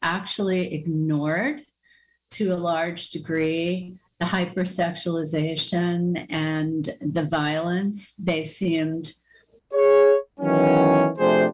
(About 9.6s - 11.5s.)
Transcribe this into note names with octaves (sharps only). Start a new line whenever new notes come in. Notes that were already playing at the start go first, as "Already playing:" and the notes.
G#4 C#5
D#3 E3 F#3 B3 C#4
C3 F3 A3 D4 G#4 C5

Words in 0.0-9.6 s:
actually ignored to a large degree the hypersexualization and the violence. They seemed